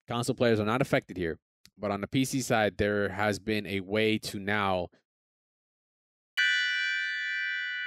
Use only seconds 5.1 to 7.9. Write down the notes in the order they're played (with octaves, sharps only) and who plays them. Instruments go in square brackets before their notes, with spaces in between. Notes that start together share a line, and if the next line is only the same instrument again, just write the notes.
[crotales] F#6 G6 A6 B6 D7 F#7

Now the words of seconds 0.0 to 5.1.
Console players are not affected here, but on the PC side, there has been a way to now